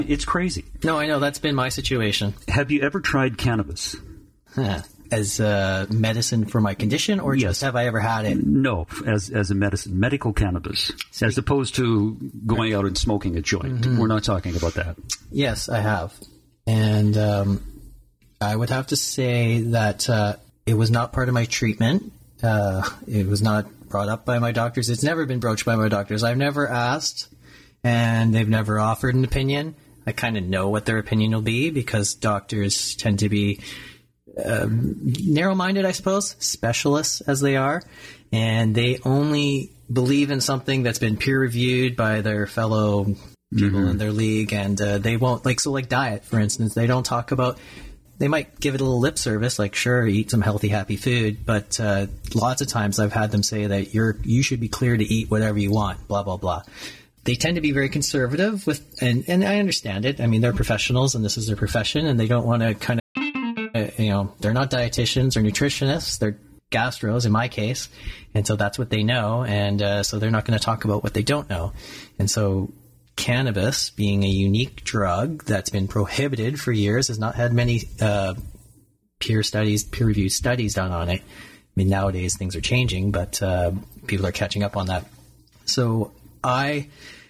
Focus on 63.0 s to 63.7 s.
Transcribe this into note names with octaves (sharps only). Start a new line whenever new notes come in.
C4
D4
C4
A#3
A3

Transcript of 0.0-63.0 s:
And it's crazy. No, I know that's been my situation. Have you ever tried cannabis? As uh, medicine for my condition, or Yes. just have I ever had it? No, as as a medicine, medical cannabis, as opposed to going out and smoking a joint. We're not talking about that. Yes, I have. And um, I would have to say that uh, it was not part of my treatment. Uh, it was not brought up by my doctors. It's never been broached by my doctors. I've never asked, and they've never offered an opinion. I kind of know what their opinion will be because doctors tend to be um, narrow-minded, I suppose, specialists as they are, and they only believe in something that's been peer-reviewed by their fellow people in their league, and uh, they won't like so like diet, for instance. They don't talk about. They might give it a little lip service, like sure, eat some healthy, happy food, but uh, lots of times I've had them say that you're you should be clear to eat whatever you want, blah blah blah they tend to be very conservative with and, and I understand it. I mean, they're professionals and this is their profession and they don't want to kind